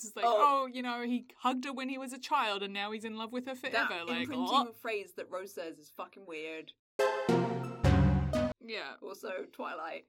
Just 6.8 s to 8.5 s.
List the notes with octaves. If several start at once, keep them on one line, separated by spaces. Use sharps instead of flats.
G#4 C5 E5 A5 G6
C3 F3 A#3 F#4 A#4
E6
D2 G2 C#3 F#3 C5 F#5
G2 B3 D#5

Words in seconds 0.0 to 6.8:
It's like, Oh. oh, you know, he hugged her when he was a child, and now he's in love with her forever. That like, imprinting oh, phrase that Rose says is fucking weird.